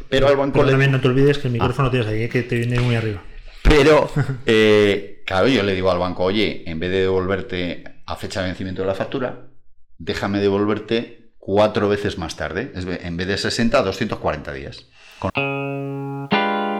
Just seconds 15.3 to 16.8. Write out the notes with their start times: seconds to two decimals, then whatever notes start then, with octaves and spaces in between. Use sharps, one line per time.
15.37 C#3
16.32 G#3 D4 F4 G4 B4 F5